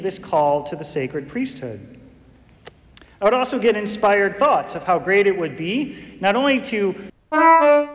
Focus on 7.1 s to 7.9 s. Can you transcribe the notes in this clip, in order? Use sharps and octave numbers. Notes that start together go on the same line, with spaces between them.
D#4
E4
D4